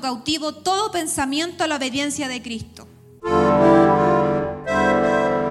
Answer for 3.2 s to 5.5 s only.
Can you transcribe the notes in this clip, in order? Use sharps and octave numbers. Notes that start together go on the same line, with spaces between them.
E2 D3 G3 F4 A4
E4 G4
F4
E2 D3 G3 C5 E5
C5 E5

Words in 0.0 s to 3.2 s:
cautivo todo pensamiento a la obediencia de Cristo.